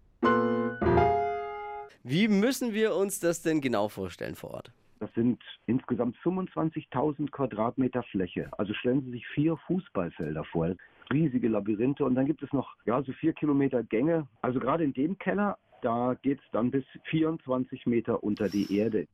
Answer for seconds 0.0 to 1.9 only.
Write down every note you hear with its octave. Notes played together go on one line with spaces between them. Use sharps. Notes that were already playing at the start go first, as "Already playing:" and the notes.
A#2 B3 A4 C6 F#6
D#1 F2
G#4 F5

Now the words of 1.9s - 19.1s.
Wie müssen wir uns das denn genau vorstellen vor Ort? Das sind insgesamt 25.000 Quadratmeter Fläche. Also stellen Sie sich vier Fußballfelder vor. Riesige Labyrinthe. Und dann gibt es noch ja, so vier Kilometer Gänge. Also gerade in dem Keller, da geht es dann bis 24 Meter unter die Erde.